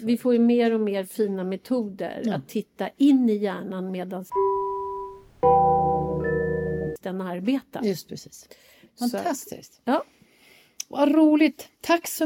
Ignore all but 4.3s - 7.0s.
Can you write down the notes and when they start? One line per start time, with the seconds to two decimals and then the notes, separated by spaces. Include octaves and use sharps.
4.32 G4 B5
5.43 D#2 D#3 F#3 B4 G5
6.20 A#4 A6